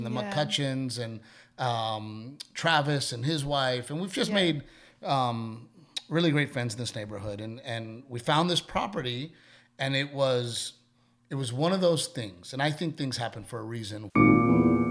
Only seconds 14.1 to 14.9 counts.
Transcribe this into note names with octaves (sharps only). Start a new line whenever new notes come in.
G#1 A#2 D6 C#7
E2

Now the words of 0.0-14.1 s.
and the Yeah. McCutcheons and um, Travis and his wife, and we've just made um, really great friends in this neighborhood. And and we found this property, and it was it was one of those things, and I think things happen for a reason